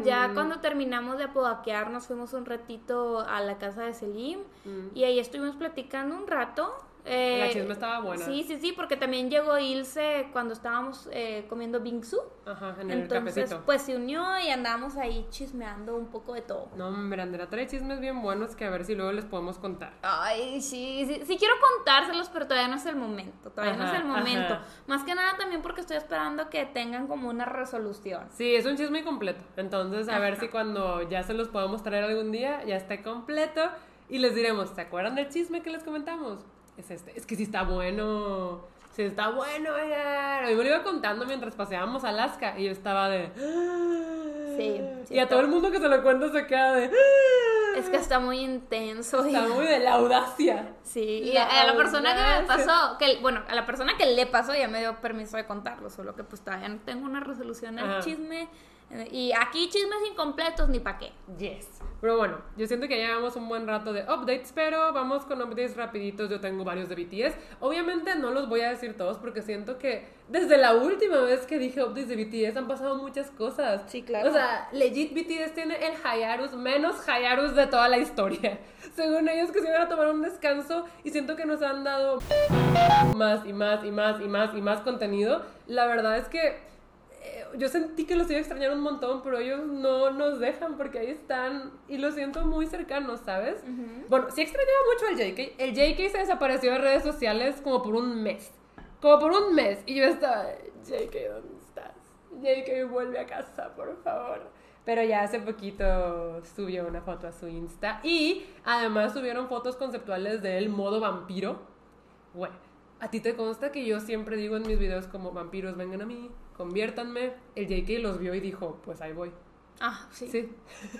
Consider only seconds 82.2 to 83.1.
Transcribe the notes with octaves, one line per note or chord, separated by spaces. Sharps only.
D5
E2 C#3 F#3 B3
F5
G#5